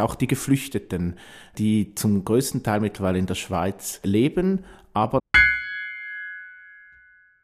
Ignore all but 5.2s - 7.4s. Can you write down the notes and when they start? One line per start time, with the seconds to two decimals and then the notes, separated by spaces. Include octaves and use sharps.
5.34 F#6 G#6 C7 C#7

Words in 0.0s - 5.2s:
auch die Geflüchteten, die zum größten Teil mittlerweile in der Schweiz leben, aber